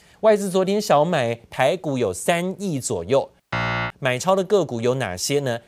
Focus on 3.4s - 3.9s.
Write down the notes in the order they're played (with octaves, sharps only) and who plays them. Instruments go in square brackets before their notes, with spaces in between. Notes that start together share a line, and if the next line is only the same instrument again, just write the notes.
[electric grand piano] A#1